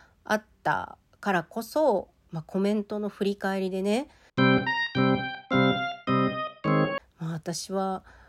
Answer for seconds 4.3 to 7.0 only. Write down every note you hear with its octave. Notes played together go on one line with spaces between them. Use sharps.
C3 G3 C4 G5
A#5
C3 G3 C4 G5
C3 G3 C4 F5
C3 G3 C4 D#5
D#3 G#3 C4 C#5